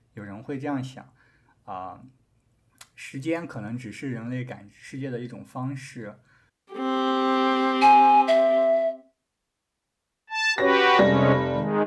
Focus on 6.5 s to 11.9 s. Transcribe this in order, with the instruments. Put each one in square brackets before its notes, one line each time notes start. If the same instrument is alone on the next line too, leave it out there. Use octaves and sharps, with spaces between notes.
[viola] C4 G4
[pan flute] G#5
E5
[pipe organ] A5
[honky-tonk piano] C#4 A#6 [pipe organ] F#4 G4 B4
[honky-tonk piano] F1 G3 A#6 [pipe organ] C3 G#3 C#4
[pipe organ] D#3 G#3